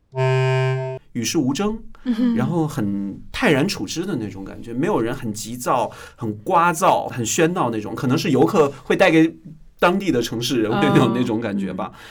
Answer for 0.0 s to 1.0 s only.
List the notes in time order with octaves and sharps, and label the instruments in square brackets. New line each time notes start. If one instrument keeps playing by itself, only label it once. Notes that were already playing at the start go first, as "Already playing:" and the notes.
[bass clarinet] C3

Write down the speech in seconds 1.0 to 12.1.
与世无争，然后很泰然处之的那种感觉，没有人很急躁、很聒噪、很喧闹那种，可能是游客会带给当地的城市人会有那种感觉吧。